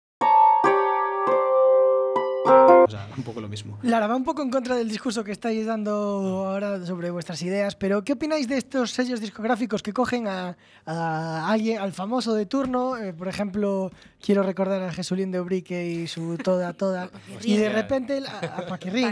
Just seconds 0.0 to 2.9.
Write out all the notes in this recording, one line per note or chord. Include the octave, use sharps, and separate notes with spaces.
C#5 D5 A5 A#5
G4 C#5 D5
C5 D5
B5
C4 A#4 D6
F4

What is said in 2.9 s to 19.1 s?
O sea, un poco lo mismo. Lara, va un poco en contra del discurso que estáis dando ahora sobre vuestras ideas, pero ¿qué opináis de estos sellos discográficos que cogen a, a alguien, al famoso de turno? Eh, por ejemplo, quiero recordar a Jesulín de Ubrique y su Toda, Toda. y de repente a, a Paquirrín.